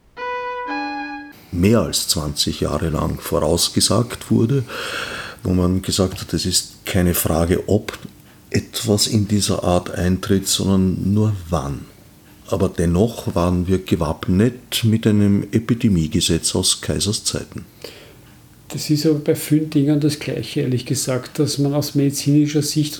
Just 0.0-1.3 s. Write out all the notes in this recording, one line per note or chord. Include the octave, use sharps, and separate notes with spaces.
B4
D4 G#5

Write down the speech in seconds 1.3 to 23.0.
mehr als 20 Jahre lang vorausgesagt wurde, wo man gesagt hat, es ist keine Frage, ob etwas in dieser Art eintritt, sondern nur wann aber dennoch waren wir gewappnet mit einem Epidemiegesetz aus Kaisers Zeiten. Das ist aber bei vielen Dingen das Gleiche, ehrlich gesagt, dass man aus medizinischer Sicht